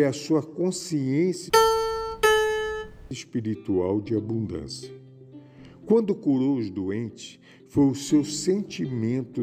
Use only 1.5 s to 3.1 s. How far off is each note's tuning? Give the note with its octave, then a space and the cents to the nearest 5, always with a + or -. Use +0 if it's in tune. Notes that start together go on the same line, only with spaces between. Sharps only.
A4 +30
A4 -30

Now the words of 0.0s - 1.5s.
a sua consciência